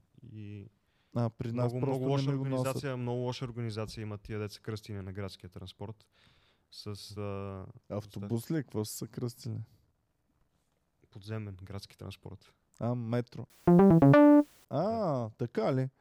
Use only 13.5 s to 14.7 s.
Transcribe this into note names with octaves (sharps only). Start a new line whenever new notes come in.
F3
G3
E3
C#3
D4